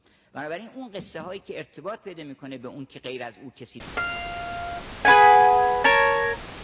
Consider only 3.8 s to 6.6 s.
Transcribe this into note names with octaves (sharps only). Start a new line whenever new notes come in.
F5
G#4 B4 F#5 G#5
A#4 C#5 A5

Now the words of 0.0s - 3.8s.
بنابراین اون قصه هایی که ارتباط پیدا می‌کنه به اون که غیر از او کسی